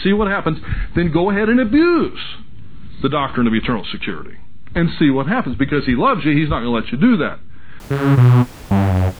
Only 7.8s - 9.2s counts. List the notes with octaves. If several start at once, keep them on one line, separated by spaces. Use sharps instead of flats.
C#3
B2
G2
F#2